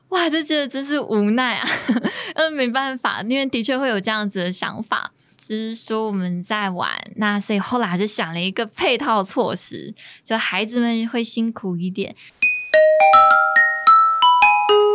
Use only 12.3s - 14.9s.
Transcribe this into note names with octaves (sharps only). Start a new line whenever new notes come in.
D#7
D#5
G5
E6
F6
A#6
E6
B5
G#5
G#4